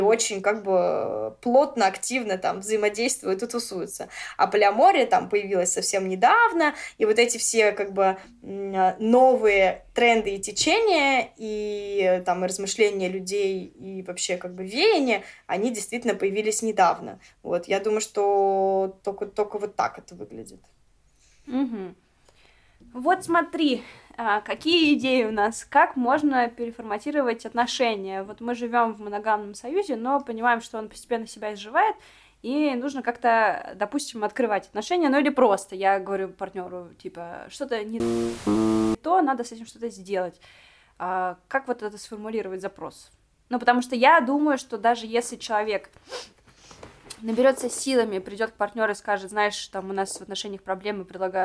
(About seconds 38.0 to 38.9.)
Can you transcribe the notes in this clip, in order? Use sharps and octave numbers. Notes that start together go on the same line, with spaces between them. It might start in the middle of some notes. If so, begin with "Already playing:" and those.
Already playing: A#2
G#2
A2